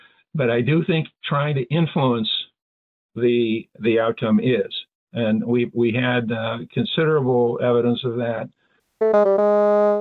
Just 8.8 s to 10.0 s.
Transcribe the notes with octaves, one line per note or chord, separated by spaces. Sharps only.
A3
G#3
G3
G#3